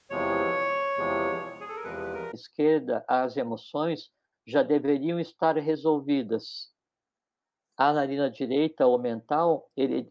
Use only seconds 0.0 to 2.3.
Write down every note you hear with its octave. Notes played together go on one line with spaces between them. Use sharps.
E2 C3 F3 G#3 C#5
E2 C3 F3 G#3
G#4
A4
A#4
E2 C3 F3 G#3 B4
A#4